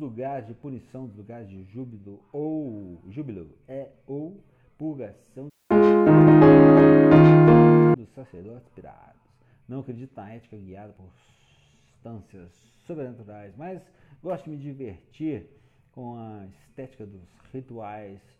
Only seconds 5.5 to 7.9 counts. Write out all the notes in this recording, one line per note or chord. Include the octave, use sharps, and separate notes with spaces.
G#3 F4
D#3 D#4
F4
D#4
C#4 G#4
D#4 G#4
D#3 F4
A#3 F4